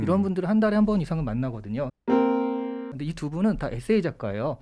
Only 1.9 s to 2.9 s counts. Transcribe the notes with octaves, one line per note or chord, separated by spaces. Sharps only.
A#3 C4 A#4